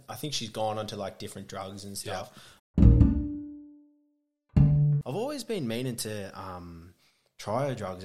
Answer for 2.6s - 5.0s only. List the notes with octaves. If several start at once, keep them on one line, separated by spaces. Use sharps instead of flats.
A#1 D#2
D4
D3